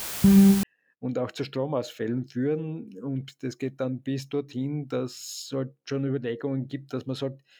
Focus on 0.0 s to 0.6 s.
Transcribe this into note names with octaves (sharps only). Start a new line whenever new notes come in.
G3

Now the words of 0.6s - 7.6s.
und auch zu Stromausfällen führen. Und das geht dann bis dorthin, dass es halt schon Überlegungen gibt, dass man sagt,